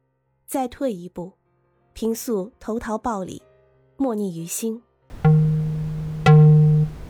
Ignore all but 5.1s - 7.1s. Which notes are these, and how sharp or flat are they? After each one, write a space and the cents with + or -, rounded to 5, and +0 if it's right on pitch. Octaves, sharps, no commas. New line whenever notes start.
D#3 -5
D#3 -35